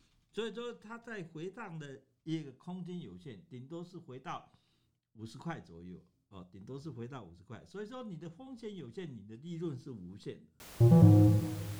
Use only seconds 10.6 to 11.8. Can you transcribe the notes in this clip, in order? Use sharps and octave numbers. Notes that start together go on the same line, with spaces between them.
A#2
E3
G#2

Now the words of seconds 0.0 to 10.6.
所以说，它在回档的一个空间有限，顶多是回到五十块左右哦，顶多是回到五十块。所以说，你的风险有限，你的利润是无限的。